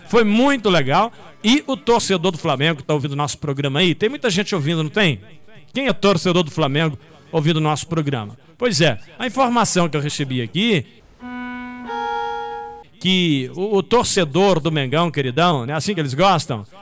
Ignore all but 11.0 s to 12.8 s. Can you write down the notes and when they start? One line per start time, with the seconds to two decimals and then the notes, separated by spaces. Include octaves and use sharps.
11.21 B3
11.86 A#4 G#5